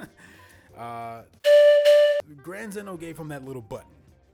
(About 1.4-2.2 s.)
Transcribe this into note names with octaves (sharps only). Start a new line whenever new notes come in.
D5
D5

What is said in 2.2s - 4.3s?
Grand Zeno gave him that little button.